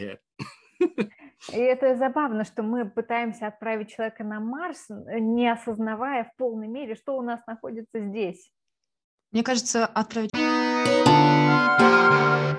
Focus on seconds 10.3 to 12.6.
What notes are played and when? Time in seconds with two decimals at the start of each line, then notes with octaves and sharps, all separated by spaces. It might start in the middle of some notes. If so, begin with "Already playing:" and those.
10.34 B3 D#4
10.85 B4 C#5
11.06 D3 F4 A5
11.47 F#5 C6 F6
11.79 F3 A#3 G4 C5
12.11 D2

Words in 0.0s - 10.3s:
here. И это забавно, что мы пытаемся отправить человека на Марс, не осознавая в полной мере, что у нас находится здесь. Мне кажется, отправить